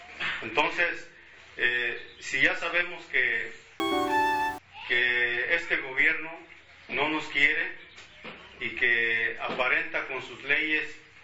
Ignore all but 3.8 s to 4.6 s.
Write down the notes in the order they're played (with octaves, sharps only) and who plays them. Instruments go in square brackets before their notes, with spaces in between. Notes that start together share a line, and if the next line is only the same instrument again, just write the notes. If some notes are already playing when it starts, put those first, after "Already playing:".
Already playing: [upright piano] E4 G4 [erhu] C#6
[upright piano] D4 F#4
[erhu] A5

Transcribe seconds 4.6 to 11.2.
que este gobierno no nos quiere y que aparenta con sus leyes